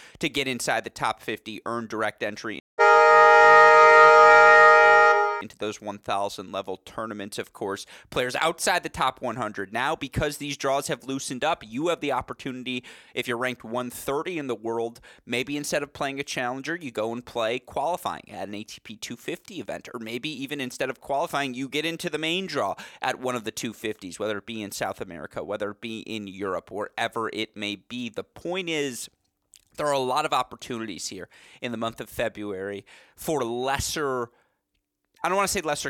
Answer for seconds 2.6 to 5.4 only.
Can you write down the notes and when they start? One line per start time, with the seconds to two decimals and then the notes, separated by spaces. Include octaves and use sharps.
2.79 G#4 A#4 D#5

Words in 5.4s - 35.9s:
into those 1,000 level tournaments, of course. Players outside the top 100 now, because these draws laws have loosened up, you have the opportunity, if you're ranked 130 in the world, maybe instead of playing a challenger, you go and play qualifying at an ATP 250 event. Or maybe even instead of qualifying, you get into the main draw at one of the 250s, whether it be in South America, whether it be in Europe, wherever it may be. The point is, there are a lot of opportunities here in the month of February for lesser, I don't want to say lesser